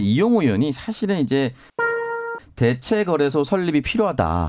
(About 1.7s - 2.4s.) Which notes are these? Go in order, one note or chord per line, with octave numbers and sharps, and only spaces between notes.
A#4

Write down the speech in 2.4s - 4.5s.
대체 거래소 설립이 필요하다.